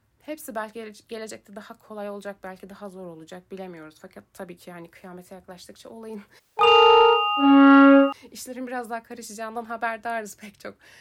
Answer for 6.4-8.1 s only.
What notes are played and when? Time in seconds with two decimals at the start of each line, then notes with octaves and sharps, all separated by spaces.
6.59 A4 A#4 G#5 D#6 F7
7.39 C#4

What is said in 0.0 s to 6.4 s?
Hepsi belki gelecekte daha kolay olacak, belki daha zor olacak bilemiyoruz. Fakat tabii ki yani kıyamete yaklaştıkça olayın